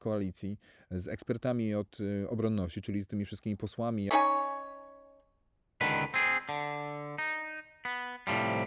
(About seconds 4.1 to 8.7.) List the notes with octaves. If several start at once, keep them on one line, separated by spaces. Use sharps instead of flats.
C#4 D#4 C#5 G#5
C#2 D3 D#3 B4
C4 G#4
D3
D#4
B3
A2 C3 F3 G3